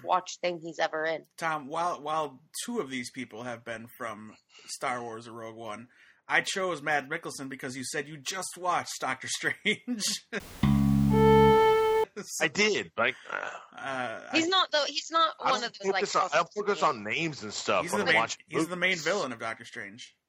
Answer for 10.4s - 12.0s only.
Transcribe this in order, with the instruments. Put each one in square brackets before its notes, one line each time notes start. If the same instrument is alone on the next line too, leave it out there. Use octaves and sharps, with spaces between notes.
[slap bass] C#2
[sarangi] A4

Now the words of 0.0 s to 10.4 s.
mm-hmm. watched thing he's ever in. Tom, while while two of these people have been from Star Wars or Rogue One, I chose Matt Mikkelsen because you said you just watched Doctor Strange.